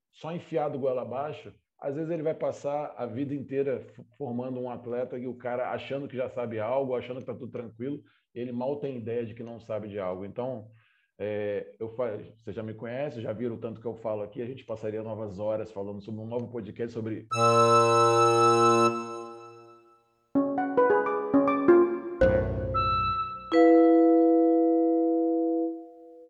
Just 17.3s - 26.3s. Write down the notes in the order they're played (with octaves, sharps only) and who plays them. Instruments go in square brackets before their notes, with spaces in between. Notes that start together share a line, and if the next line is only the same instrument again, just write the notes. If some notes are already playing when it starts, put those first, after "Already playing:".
[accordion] A#2 E6
[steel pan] C#4
F#5
B4
G#4
D6
C#4
D6
F4
[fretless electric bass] B1 F#2 A2 [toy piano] C5
[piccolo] E6
[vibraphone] E4 B4 F5